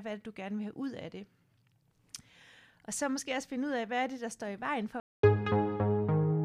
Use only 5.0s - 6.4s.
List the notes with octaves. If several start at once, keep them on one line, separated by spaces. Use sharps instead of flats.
G#2 G#4
G#4
G#2
G#2
D#3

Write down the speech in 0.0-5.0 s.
Hvad er det, du gerne vil have ud af det? Og så måske også finde ud af, hvad er det, der står i vejen for